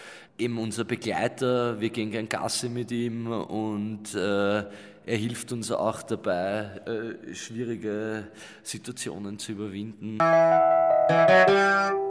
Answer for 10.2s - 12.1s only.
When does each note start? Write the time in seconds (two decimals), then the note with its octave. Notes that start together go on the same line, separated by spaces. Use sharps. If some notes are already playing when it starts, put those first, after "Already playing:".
Already playing: E3
10.33 E5
10.52 F#5
10.71 E5
10.90 D#5
11.09 E3
11.19 E5
11.28 F#3
11.33 F#5
11.47 G3 G4